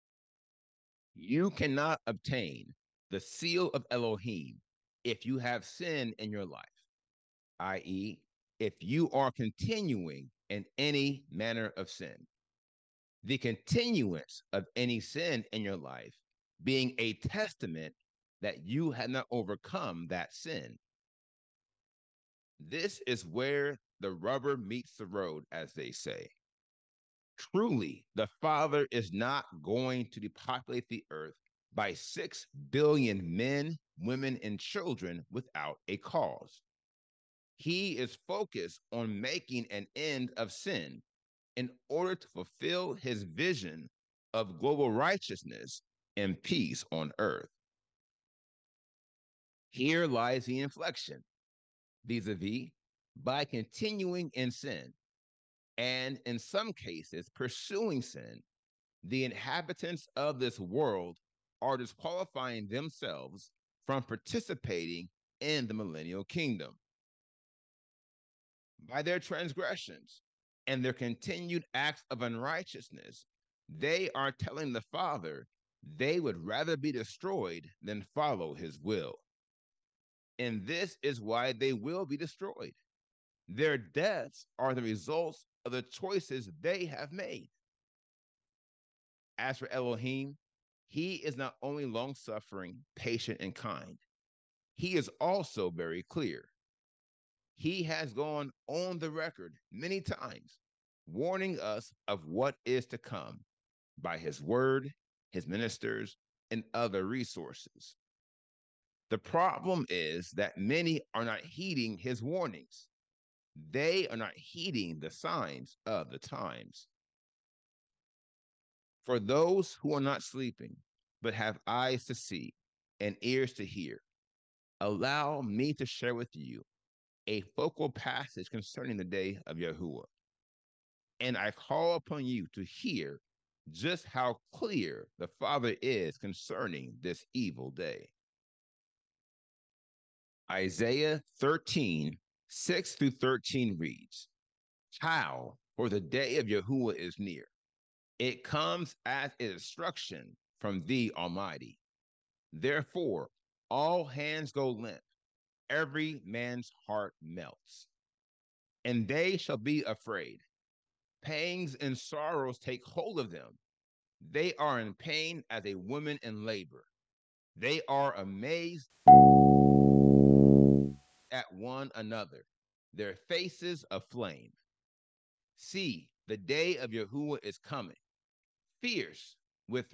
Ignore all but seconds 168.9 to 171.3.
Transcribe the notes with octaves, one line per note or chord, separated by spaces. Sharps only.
C#2 F#5